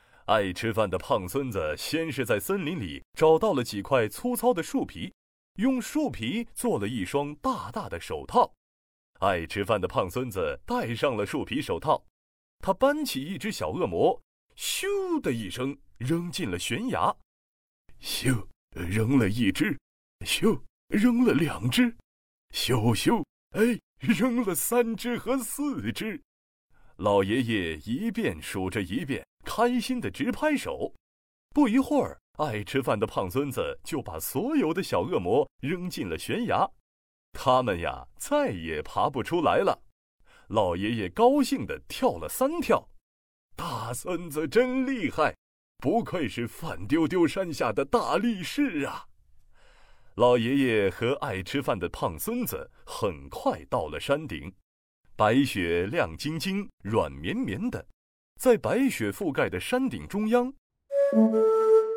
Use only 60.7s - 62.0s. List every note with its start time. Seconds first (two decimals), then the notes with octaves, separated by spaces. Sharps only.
60.92 C#5
61.14 A3
61.31 A4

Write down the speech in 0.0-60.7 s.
爱吃饭的胖孙子先是在森林里找到了几块粗糙的树皮，用树皮做了一双大大的手套。爱吃饭的胖孙子戴上了树皮手套，他搬起一只小恶魔，咻的一声扔进了悬崖。咻，扔了一只；咻，扔了两只。咻咻！哎，扔了三只和四只，老爷爷一遍数着一遍，开心的直拍手。不一会儿，爱吃饭的胖孙子就把所有的小恶魔扔进了悬崖，他们呀再也爬不出来了。老爷爷高兴的跳了三跳，大孙子真厉害，不愧是饭丢丢山下的大力士啊！老爷爷和爱吃饭的胖孙子很快到了山顶，白雪亮晶晶、软绵绵的，在白雪覆盖的山顶中央，